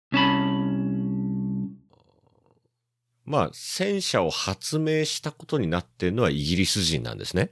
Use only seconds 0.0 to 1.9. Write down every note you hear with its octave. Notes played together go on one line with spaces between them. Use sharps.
C2 C#4 A5 B5